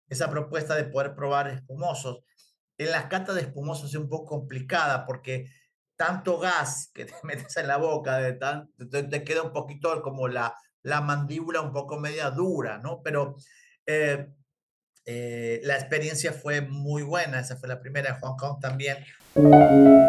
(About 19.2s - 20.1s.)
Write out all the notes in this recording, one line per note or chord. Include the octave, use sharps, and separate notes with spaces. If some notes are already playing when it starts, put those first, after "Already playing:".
D3 C#5
D#5
F#5
F5
C#3
E5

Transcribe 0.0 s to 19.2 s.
esa propuesta de poder probar espumosos. En las catas de espumosos es un poco complicada porque tanto gas que te metes en la boca, de te, queda un poquito como la, la mandíbula un poco media dura, ¿no? Pero eh, eh, la experiencia fue muy buena, esa fue la primera en Hong Kong también.